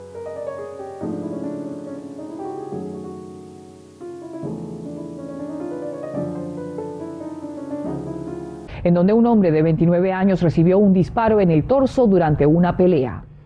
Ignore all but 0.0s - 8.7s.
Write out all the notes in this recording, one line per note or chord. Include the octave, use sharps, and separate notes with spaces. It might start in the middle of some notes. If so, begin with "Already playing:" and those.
Already playing: F#2 C#3 B4
A#4
D#5
D5
C#5
G#4
G4
G#2 F3 A3 D#4
D4
E4
C#4
D4
C#4
C#4
C#4
D#4
E4
G4
F#4
G#4
F#2 D#3 F#3 A3 G#4
G#4
F#4
F#4
F4
E4
E4
E2 C#3 F3 A3 D#4
D4
E4
C#4
C#4
D4
D#4
F4
B4
D5
C#5
D#5
F#2 D3 F3 D5
C5
B4
A4
E4
D#4
D4
C#4
D4
D2 C#3 F3 D#4
E4
F4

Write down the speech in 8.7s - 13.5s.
en donde un hombre de 29 años recibió un disparo en el torso durante una pelea.